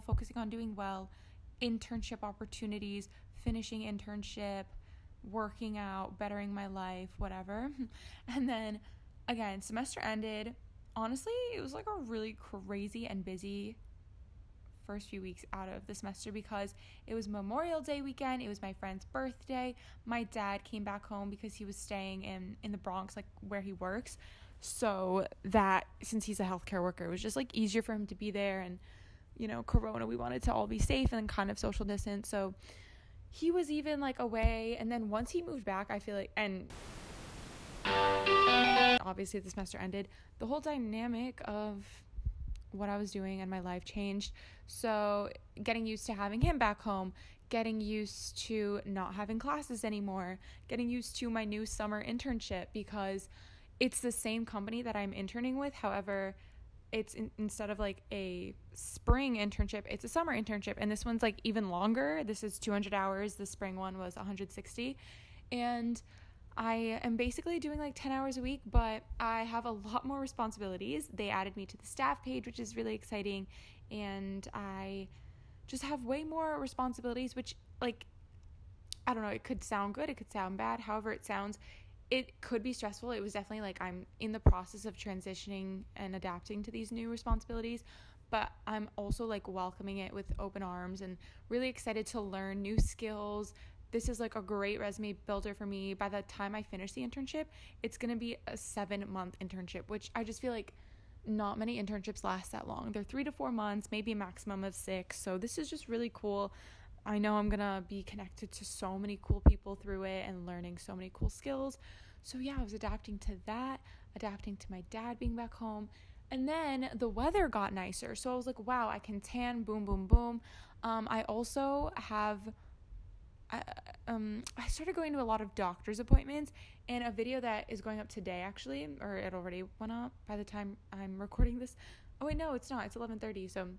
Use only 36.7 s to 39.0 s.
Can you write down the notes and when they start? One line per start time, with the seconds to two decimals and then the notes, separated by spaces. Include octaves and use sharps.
37.86 G2
38.27 G4
38.47 B3
38.65 G5
38.76 B3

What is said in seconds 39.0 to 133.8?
obviously the semester ended the whole dynamic of what I was doing and my life changed. So, getting used to having him back home, getting used to not having classes anymore, getting used to my new summer internship because it's the same company that I'm interning with. However, it's in, instead of like a spring internship, it's a summer internship. And this one's like even longer. This is 200 hours. The spring one was 160. And I am basically doing like 10 hours a week, but I have a lot more responsibilities. They added me to the staff page, which is really exciting. And I just have way more responsibilities, which, like, I don't know, it could sound good, it could sound bad. However, it sounds, it could be stressful. It was definitely like I'm in the process of transitioning and adapting to these new responsibilities, but I'm also like welcoming it with open arms and really excited to learn new skills, this is like a great resume builder for me. By the time I finish the internship, it's going to be a seven month internship, which I just feel like not many internships last that long. They're three to four months, maybe a maximum of six. So this is just really cool. I know I'm to be connected to so many cool people through it and learning so many cool skills. So, yeah, I was adapting to that, adapting to my dad being back home. And then the weather got nicer. So I was like, wow, I can tan, boom, boom, boom. Um, I also have I, um, I started going to a lot of doctor's appointments, and a video that is going up today, actually, or it already went up by the time I'm recording this. Oh wait, no, it's not. It's 11:30. So